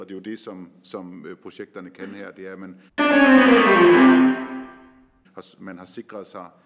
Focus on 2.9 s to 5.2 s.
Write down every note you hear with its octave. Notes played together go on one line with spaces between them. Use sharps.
D4
C#4
C4
B3
A#3
A3
G3
F3
E3
C3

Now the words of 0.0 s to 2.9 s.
Og det er jo det, som, som øh, projekterne kan her, det er, at man